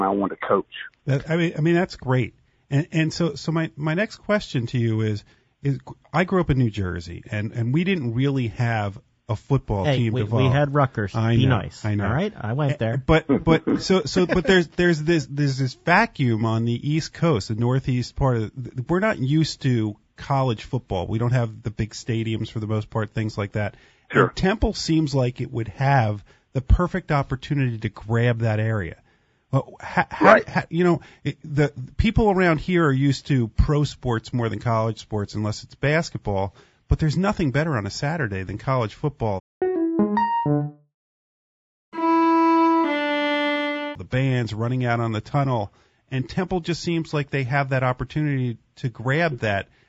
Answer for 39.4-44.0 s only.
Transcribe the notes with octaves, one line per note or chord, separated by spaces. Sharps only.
F#4
E4
G#3
A#5
D3
E4
D4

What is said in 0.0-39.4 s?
I want to coach. That, I mean, I mean, that's great. And, and so, so my, my next question to you is, is I grew up in New Jersey and, and we didn't really have a football Hey, team we, devolve. we had Rutgers. I Be know, nice. I know. All right, I went eh, there. But but so so but there's there's this there's this vacuum on the East Coast, the Northeast part of. The, we're not used to college football. We don't have the big stadiums for the most part, things like that. Sure. And Temple seems like it would have the perfect opportunity to grab that area. Well, ha, ha, Right. ha, you know, it, the, the people around here are used to pro sports more than college sports, unless it's basketball. But there's nothing better on a Saturday than college football.